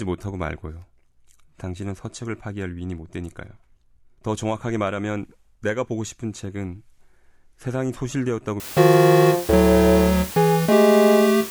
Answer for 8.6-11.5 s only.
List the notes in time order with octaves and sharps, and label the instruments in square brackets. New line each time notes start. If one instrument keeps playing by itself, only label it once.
[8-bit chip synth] D#3 F#4 [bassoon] F3
[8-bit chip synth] D2 F#3 [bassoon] A2
[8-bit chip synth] E3 [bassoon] G#4
[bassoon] G#3 [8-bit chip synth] A3 G4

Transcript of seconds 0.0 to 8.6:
못하고 말고요. 당신은 서책을 파기할 위인이 못 되니까요. 더 정확하게 말하면 내가 보고 싶은 책은 세상이 소실되었다고